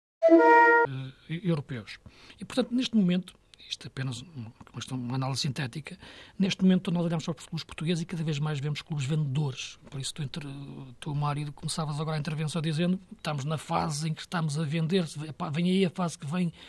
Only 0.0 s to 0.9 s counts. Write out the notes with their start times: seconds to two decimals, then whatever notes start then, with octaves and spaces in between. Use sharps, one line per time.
0.22 E5
0.30 E4
0.37 A#4